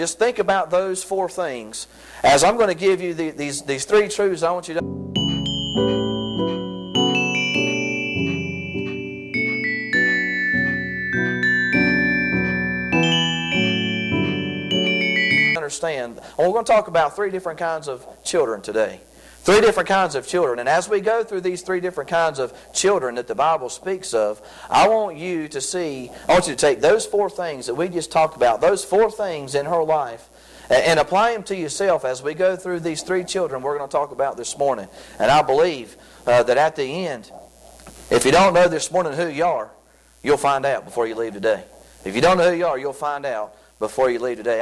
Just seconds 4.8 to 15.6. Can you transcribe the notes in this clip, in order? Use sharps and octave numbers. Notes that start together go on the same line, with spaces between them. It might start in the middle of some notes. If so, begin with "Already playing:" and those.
Already playing: F#2 C#3 G3 B3
C#2 C#3 E3 F#7
G7
A2 G3 C#4 G4 B4
F#3 C#4 E4 B4
C#3 F#3 B3 F#4 A4 F#7
E7
D7
B2 A3 D4 G4 C#5 E7
F#2 C#3 E3 G3
B2 G3 D4 G4
B2 A3 D4 A4 C#7
B6
F#3 B3 D4 F#4 B4 A6
E2 B2 F#3 C#4
B2 F#3 B3 E4 G6
A6
E2 C#3 F#3 B3 D4 D7
E2 B2 F#3 B3
E3 B3 E4 B4 E7
G7
F#7
A2 F#3 C#4 D7
G2 D3 F#3 B3 E4
F#3 A3 D4 G4 C#5 F#7
D7
C#7
B6
D3 A3 C#7
B6